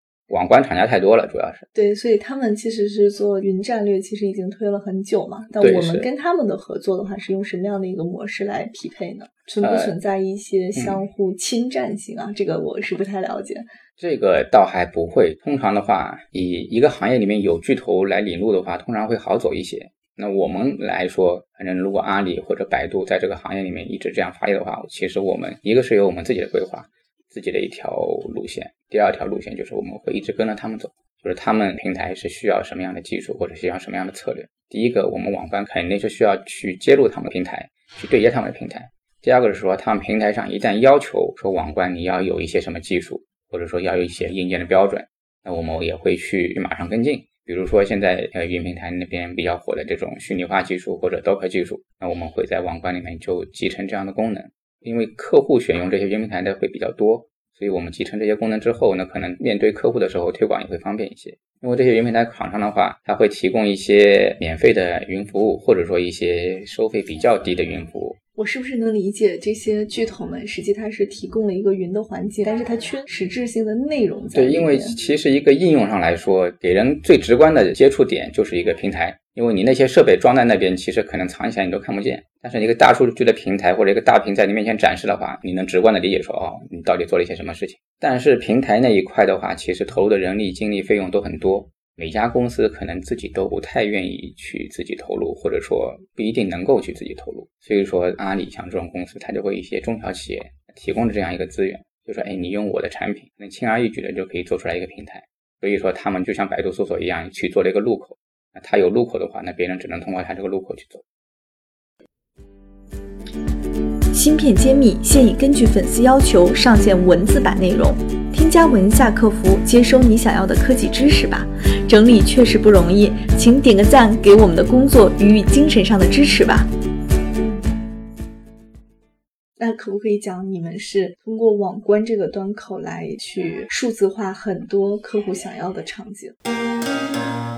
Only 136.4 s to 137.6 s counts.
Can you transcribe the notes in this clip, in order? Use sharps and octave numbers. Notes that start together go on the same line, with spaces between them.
A#3 G4
C#4 D#4
A#2